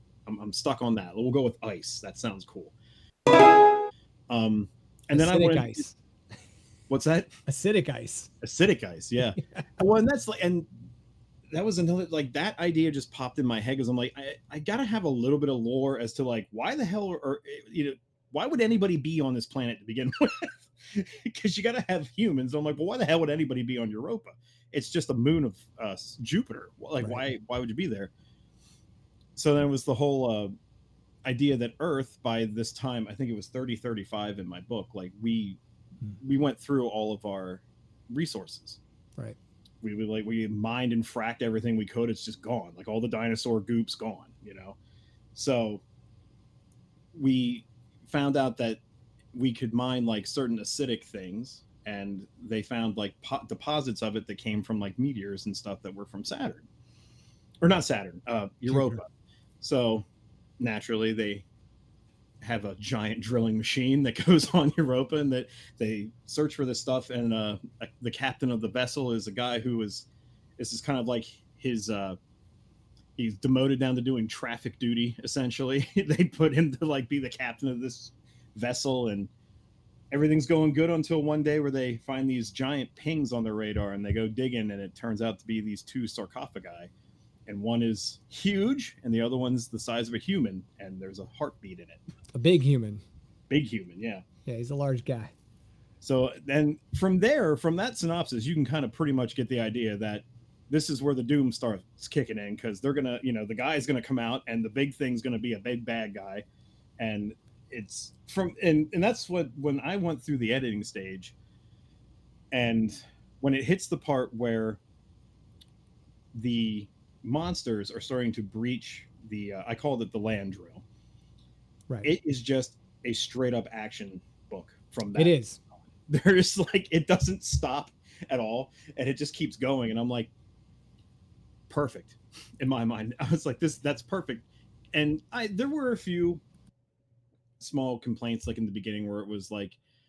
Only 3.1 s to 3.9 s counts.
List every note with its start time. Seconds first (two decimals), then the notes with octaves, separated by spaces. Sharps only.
3.27 B4
3.33 E4
3.39 G#4